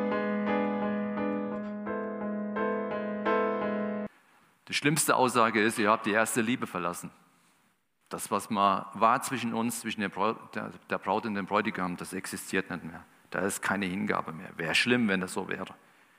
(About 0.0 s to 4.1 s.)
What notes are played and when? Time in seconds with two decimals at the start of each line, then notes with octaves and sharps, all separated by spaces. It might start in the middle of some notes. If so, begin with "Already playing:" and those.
Already playing: G#3 B3 D4 G#4
0.11 G#3
0.47 B3 D4 G#4
0.82 G#3
1.16 B3 D4 G#4
1.52 G#3
1.86 B3 E4 A4 C5
2.21 G#3
2.56 B3 E4 A4 C5
2.91 G#3
3.25 B3 E4 A4 C5
3.61 G#3